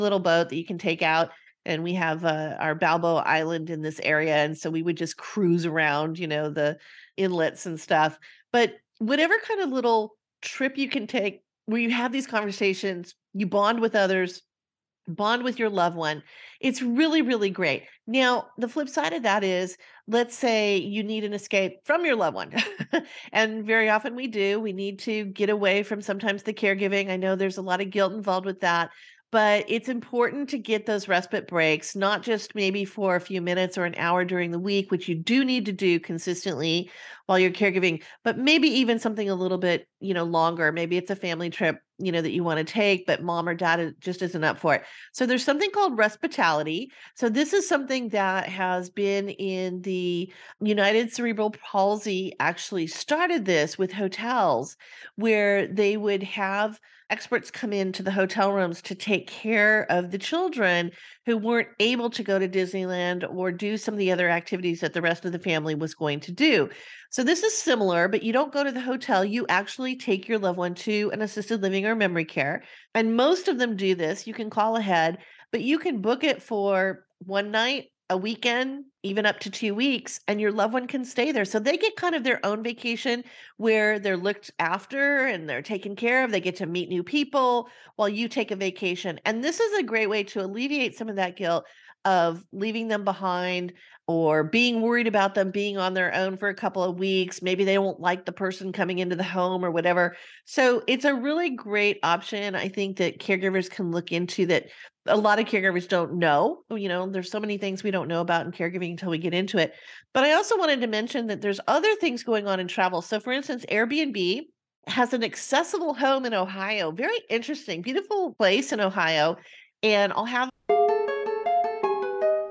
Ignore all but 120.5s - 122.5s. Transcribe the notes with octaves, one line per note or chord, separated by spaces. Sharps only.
G#4 F5
A4
C#5
A4
F5
A4
G4 G#5
B4
D#5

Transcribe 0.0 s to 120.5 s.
little boat that you can take out and we have uh, our Balboa Island in this area, and so we would just cruise around, you know, the inlets and stuff. But whatever kind of little trip you can take, where you have these conversations, you bond with others, bond with your loved one. It's really, really great. Now, the flip side of that is let's say you need an escape from your loved one. and very often we do. We need to get away from sometimes the caregiving. I know there's a lot of guilt involved with that but it's important to get those respite breaks, not just maybe for a few minutes or an hour during the week, which you do need to do consistently while you're caregiving, but maybe even something a little bit, you know, longer. Maybe it's a family trip, you know, that you want to take, but mom or dad just isn't up for it. So there's something called respitality. So this is something that has been in the United Cerebral Palsy actually started this with hotels where they would have experts come into the hotel rooms to take care of the children who weren't able to go to Disneyland or do some of the other activities that the rest of the family was going to do. So this is similar, but you don't go to the hotel. You actually take your loved one to an assisted living or memory care. And most of them do this. You can call ahead, but you can book it for one night a weekend, even up to two weeks, and your loved one can stay there. So they get kind of their own vacation where they're looked after and they're taken care of. They get to meet new people while you take a vacation. And this is a great way to alleviate some of that guilt of leaving them behind or being worried about them being on their own for a couple of weeks. Maybe they won't like the person coming into the home or whatever. So it's a really great option. I think that caregivers can look into that. A lot of caregivers don't know. You know, there's so many things we don't know about in caregiving until we get into it. But I also wanted to mention that there's other things going on in travel. So, for instance, Airbnb has an accessible home in Ohio. Very interesting, beautiful place in Ohio and I'll have